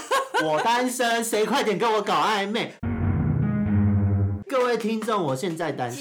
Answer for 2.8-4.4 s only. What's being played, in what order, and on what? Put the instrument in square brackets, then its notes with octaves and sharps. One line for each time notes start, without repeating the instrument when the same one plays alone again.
[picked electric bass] F#2 A#3
B2 D#3 E3 G#3
G#3
G2 G#3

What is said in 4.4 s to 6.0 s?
各位听众，我现在单身。